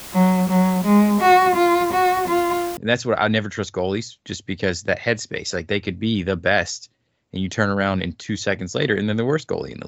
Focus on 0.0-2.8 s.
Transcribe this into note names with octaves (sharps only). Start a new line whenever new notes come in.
F#3
F#3
G#3
F#4
F4
F#4
F4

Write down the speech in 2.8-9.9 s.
And that's what I never trust goalies, just because that headspace, like they could be the best, and you turn around in two seconds later, and then the worst goalie in the